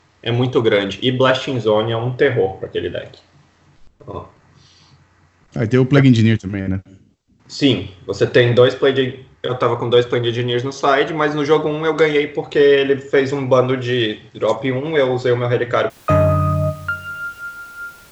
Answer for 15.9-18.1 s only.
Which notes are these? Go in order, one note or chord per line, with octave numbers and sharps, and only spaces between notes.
F#2 D3 D#5 D#6
F6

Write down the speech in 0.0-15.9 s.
é muito grande. E Blasting Zone é um terror para aquele deck. Aí tem o Plague Engineer também, né? Sim, você tem dois Plague... Eu tava com dois Plague Engineers no side, mas no jogo 1 um eu ganhei porque ele fez um bando de drop 1, eu usei o meu Relicário